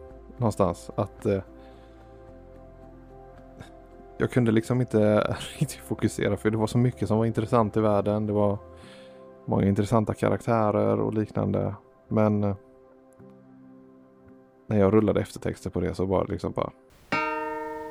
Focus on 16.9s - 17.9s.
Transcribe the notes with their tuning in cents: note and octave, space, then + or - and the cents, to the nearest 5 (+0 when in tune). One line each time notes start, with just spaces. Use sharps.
D#4 +0 A#4 -35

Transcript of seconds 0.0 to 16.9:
någonstans. Att eh, jag kunde liksom inte riktigt fokusera för det var så mycket som var intressant i världen. Det var många intressanta karaktärer och liknande. Men eh, när jag rullade eftertexter på det så var det liksom bara,